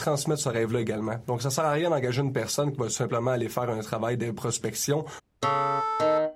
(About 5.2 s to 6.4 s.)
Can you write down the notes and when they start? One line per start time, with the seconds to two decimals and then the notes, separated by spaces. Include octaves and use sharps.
5.43 C#3 A4
6.00 D#3